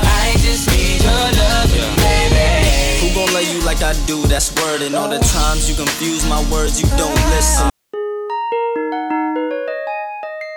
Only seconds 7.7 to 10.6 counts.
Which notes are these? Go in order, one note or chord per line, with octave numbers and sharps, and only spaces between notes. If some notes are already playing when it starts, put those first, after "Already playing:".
G#4
A#5
A#4
D#4
F#5
D#4
B4
C#5
D#5
G#5
D#5
C7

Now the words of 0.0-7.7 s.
I just need your love, baby. Who gon' love you like I do? That's word. And all the times you confuse my words, you don't listen.